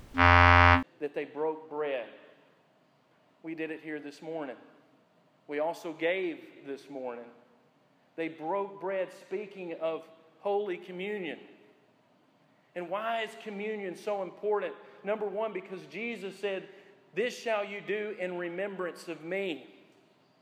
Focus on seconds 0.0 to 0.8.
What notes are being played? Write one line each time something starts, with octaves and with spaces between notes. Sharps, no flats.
F2